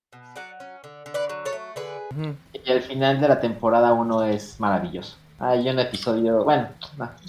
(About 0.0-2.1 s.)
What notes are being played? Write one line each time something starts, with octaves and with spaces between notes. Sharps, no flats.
B2
F#3 D5 F#5
C#4
D3
D3
B4 D5
F#3
A4 C#5
A3
D3 G#4 B4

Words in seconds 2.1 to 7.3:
Y el final de la temporada 1 es maravilloso. Hay un episodio, bueno, no,